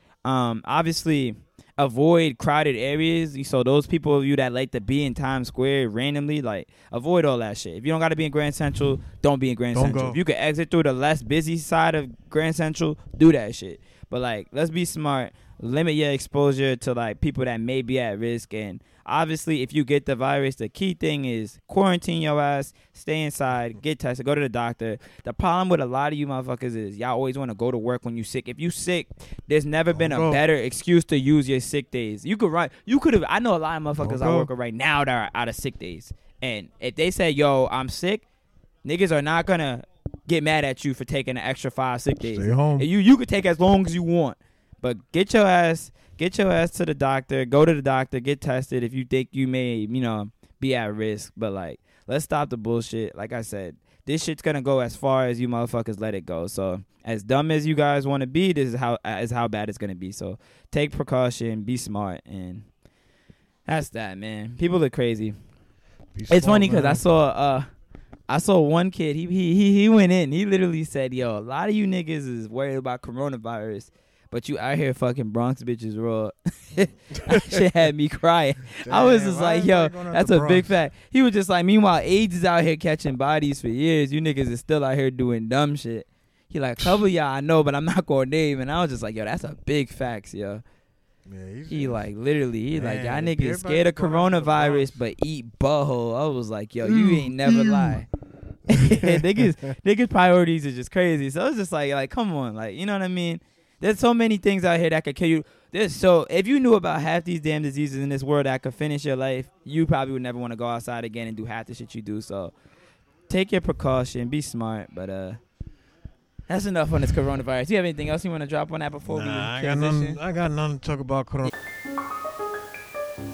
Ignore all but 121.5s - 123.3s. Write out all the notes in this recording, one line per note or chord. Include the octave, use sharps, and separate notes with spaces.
A6
C7
C#4
C#6
D#6
D#5
G#4
G#6
D7
D5
C#2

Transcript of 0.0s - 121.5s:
Um, obviously, avoid crowded areas. So those people of you that like to be in Times Square randomly, like avoid all that shit. If you don't got to be in Grand Central, don't be in Grand Don't Central. go. If you can exit through the less busy side of Grand Central, do that shit. But like, let's be smart. Limit your exposure to like people that may be at risk. And obviously, if you get the virus, the key thing is quarantine your ass, stay inside, get tested, go to the doctor. The problem with a lot of you motherfuckers is y'all always want to go to work when you sick. If you sick, there's never been a better excuse to use your sick days. You could run. You could have. I know a lot of motherfuckers I work with right now that are out of sick days. And if they say, "Yo, I'm sick," niggas are not gonna get mad at you for taking an extra five sick days. Stay home. You you could take as long as you want, but get your ass get your ass to the doctor. Go to the doctor. Get tested if you think you may you know be at risk. But like, let's stop the bullshit. Like I said, this shit's gonna go as far as you motherfuckers let it go. So as dumb as you guys want to be, this is how is how bad it's gonna be. So take precaution, be smart, and that's that, man. People are crazy. Be It's smart, funny because I saw uh I saw one kid. He he he he went in. He literally said, "Yo, a lot of you niggas is worried about coronavirus, but you out here fucking Bronx bitches raw." that shit had me crying. I was just like, "Yo, everybody going out that's a big fact." He was just like, "Meanwhile, AIDS is out here catching bodies for years. You niggas is still out here doing dumb shit." He like, "Couple of y'all I know, but I'm not gonna name." And I was just like, "Yo, that's a big facts, yo." Yeah, He like literally, he like y'all niggas scared of going out to the coronavirus, but eat butthole. I was like, yo, you ain't never lie. niggas, niggas priorities are just crazy. So it's just like, like, come on, like, you know what I mean? There's so many things out here that could kill you. There's so if you knew about half these damn diseases in this world that could finish your life, you probably would never want to go outside again and do half the shit you do. So take your precaution, be smart, but uh. That's enough on this coronavirus. Do you have anything else you want to drop on that before Nah, I we got transition? nothing. I got nothing to talk about coronavirus.